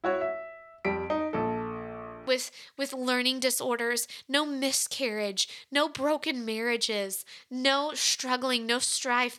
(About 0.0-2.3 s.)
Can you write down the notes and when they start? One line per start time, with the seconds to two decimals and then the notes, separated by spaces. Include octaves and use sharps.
0.04 E4 F#4 C#5
0.21 E5
0.85 F2 G3 B6 D7
1.10 D#4
1.33 A#1 A4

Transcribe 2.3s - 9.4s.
with, with learning disorders, no miscarriage, no broken marriages, no struggling, no strife.